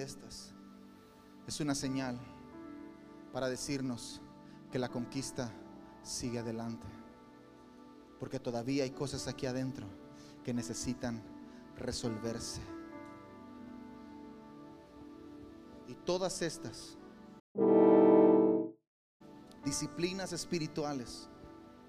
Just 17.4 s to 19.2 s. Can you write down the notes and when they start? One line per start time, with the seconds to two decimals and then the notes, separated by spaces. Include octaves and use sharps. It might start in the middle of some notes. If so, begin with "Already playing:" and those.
17.58 B2 D#3 G3 D#4 E4 A4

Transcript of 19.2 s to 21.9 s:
disciplinas espirituales